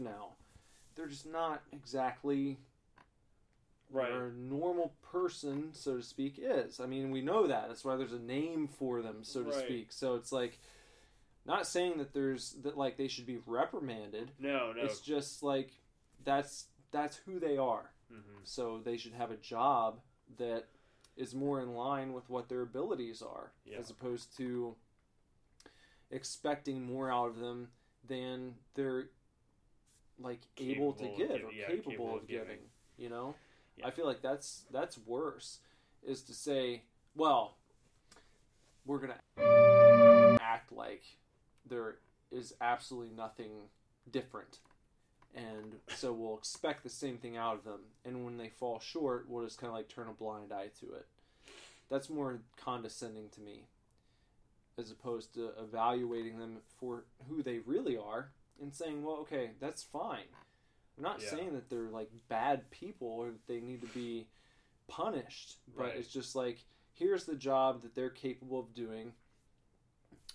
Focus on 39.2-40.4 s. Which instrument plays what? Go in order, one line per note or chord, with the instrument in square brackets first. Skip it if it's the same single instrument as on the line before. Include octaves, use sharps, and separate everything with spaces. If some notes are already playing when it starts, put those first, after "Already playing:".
[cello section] A#2 G3 D5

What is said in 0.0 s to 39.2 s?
now. They're just not exactly Right. where a normal person, so to speak, is. I mean, we know that. That's why there's a name for them, so to Right. speak. So it's like not saying that there's that like they should be reprimanded. No, no. It's just like that's that's who they are. Mhm. So they should have a job that is more in line with what their abilities are, Yeah. as opposed to expecting more out of them than they're like able to of give or yeah, capable, capable of giving. giving. You know, Yeah. I feel like that's that's worse. Is to say, well, we're gonna